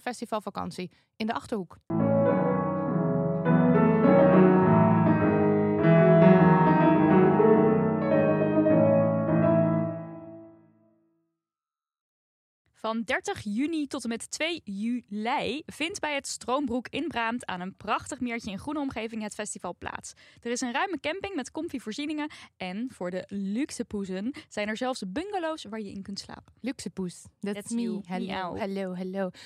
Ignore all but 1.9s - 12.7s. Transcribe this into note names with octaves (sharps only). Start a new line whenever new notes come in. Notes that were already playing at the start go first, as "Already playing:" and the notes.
Already playing: A2 E3
C#4 C#5
B4
F#2 D#3 C#4 C#5
F#2 C#3 E3
F#2 E3 B3 B4
A3 A4
F#2 D#3 C#4 C#5
D#4
E4
F#3 F#4
A2 E3
E4
D#4
G#2 D#3
G#2 E3 E4
F#4
E4
F#3 F#4
E2 D#3
D#4
E4
G#2 D#3 E4
F#3 F#4
G#3 G#4
A3 A4
F#2 D#3
C#5
G#2 D#3 D#4 D#5
D#4 D#5
D#4 D#5
D#5
A2 E3 C#4 C#5
A2 E3 D#4 D#5
E4 E5